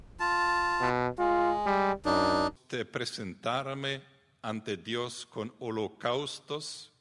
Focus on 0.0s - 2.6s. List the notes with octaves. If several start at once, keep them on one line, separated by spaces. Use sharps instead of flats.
F4 A5
B2
G#3 F4
G3
F#2 D4 D#4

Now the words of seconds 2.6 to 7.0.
presentarme ante Dios con holocaustos?